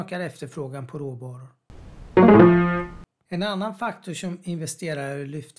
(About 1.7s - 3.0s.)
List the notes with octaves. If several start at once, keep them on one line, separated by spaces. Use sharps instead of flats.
F#3
A#3
G#3
A2
F3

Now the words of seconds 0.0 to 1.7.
ökar efterfrågan på råvaror.